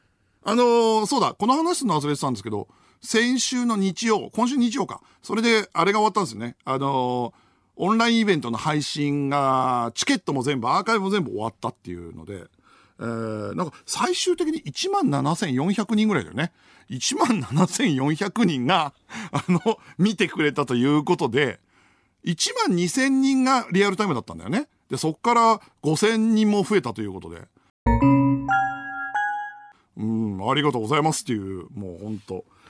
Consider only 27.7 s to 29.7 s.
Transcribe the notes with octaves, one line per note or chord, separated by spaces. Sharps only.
A#1 A2 A#3 A#5
C3 C#4 B5
G5 F6 G#6
G#5 F#6 G#6